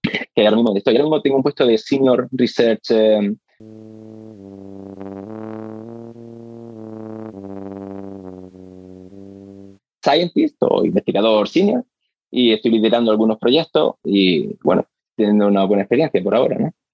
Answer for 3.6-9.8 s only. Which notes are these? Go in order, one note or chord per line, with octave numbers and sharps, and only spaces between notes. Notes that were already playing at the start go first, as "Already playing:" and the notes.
Already playing: A2
G2
G2
A2
A#2
A#2
A2
G2
F#2
F#2
G2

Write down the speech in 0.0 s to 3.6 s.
Que ahora mismo estoy, ahora mismo tengo un puesto de Senior Research em,